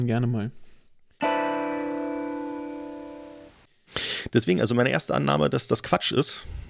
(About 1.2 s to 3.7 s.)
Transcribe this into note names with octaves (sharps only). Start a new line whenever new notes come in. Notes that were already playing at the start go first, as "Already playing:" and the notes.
D4 E4 B4 C5 E5 A5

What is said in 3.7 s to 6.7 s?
Deswegen, also meine erste Annahme, dass das Quatsch ist,